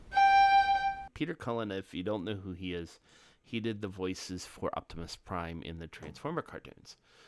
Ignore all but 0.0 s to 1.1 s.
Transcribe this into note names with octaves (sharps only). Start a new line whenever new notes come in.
G5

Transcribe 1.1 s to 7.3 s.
Peter Cullen, if you don't know who he is, he did the voices for Optimus Prime in the Transformer cartoons.